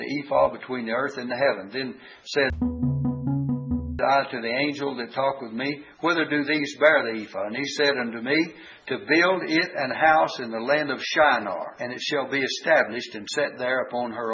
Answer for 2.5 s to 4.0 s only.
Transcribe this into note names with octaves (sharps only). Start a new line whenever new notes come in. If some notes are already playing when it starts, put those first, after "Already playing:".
Already playing: D#2
B3
C#3 B3
B3
C#3 C#4
B3
D#2 B3